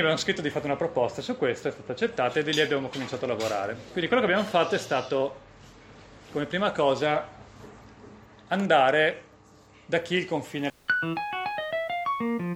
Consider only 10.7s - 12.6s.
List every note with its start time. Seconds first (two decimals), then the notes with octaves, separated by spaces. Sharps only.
10.90 F#6
11.03 E3
11.17 G#5
11.33 F#4
11.46 G#5
11.58 D#5
11.73 E5
11.90 F5
12.06 C#6
12.20 A#3
12.39 F3